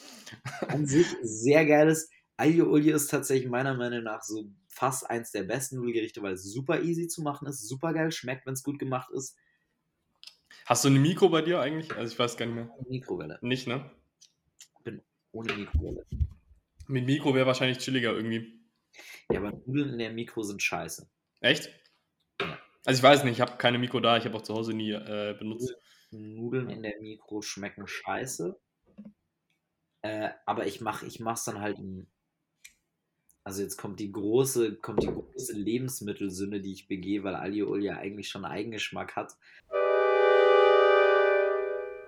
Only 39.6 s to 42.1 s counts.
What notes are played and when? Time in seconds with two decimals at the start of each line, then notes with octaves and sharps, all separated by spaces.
39.73 G4 G#4 B4 D5 D#5